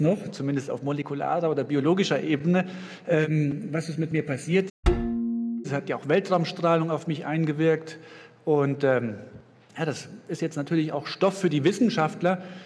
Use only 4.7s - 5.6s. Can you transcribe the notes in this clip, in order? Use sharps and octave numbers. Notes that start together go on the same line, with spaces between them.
A#3 F4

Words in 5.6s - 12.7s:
Es hat ja auch Weltraumstrahlung auf mich eingewirkt. Und ähm, ja, das ist jetzt natürlich auch Stoff für die Wissenschaftler,